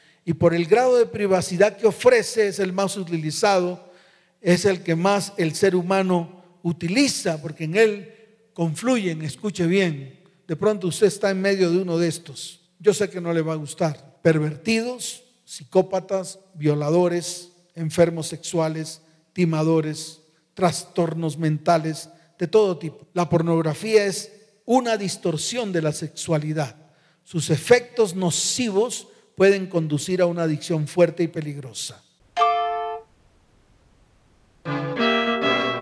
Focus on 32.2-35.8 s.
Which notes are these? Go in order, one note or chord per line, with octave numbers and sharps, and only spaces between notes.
F4 A4 D6
C#3 E3
A#2 A#3 G4 E5
A#2 G3 C#4 E5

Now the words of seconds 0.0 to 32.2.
y por el grado de privacidad que ofrece es el más utilizado, es el que más el ser humano utiliza, porque en él confluyen, escuche bien, de pronto usted está en medio de uno de estos, yo sé que no le va a gustar, pervertidos, psicópatas, violadores, enfermos sexuales, timadores, trastornos mentales, de todo tipo. La pornografía es una distorsión de la sexualidad. Sus efectos nocivos pueden conducir a una adicción fuerte y peligrosa.